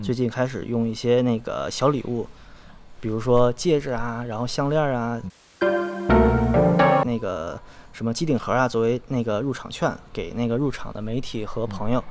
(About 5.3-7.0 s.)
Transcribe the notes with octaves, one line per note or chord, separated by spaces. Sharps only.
G3 F4 G6
C2 B2 A3 A#3 A#4 F#5
D3 F3 G3
C4 C#4 A#4 C#5 D5